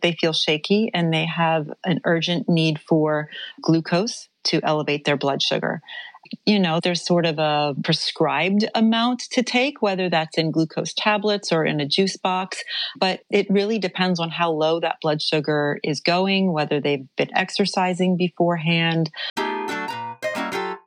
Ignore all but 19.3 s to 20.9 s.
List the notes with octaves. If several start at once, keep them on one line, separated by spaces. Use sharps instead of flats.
A3 B3 D#4 F4 G4 G#4
F#3 A3 D4 F#4 A4
A#2 B4 A#5
C5 D#5
G3 A#3 C#4 E4 F#4
F#3 F4 G4 A4